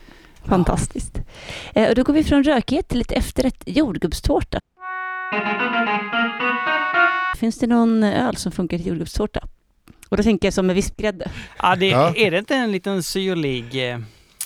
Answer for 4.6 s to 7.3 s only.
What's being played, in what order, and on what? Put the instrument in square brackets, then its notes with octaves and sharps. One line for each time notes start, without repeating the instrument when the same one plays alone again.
[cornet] F#4
[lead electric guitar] G#3 [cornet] F4
[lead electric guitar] G#3
B3
A#3
[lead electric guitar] G#3 [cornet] G#4
[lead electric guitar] A#3
[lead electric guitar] B3 [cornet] F#4
[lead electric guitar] D#4
[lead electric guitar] F4 [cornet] F#4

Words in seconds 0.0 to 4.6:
Fantastiskt. Eh, och då går vi från rökighet till lite efterrätt. Jordgubbstårta.